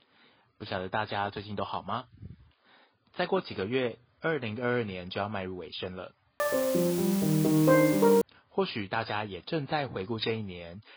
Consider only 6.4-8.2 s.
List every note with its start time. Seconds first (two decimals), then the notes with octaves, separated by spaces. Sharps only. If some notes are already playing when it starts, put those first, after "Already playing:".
Already playing: D5
6.52 C4
6.75 F3
6.98 G3
7.22 D#3
7.44 D#3
7.67 D4 C5
7.91 G3
8.02 A#4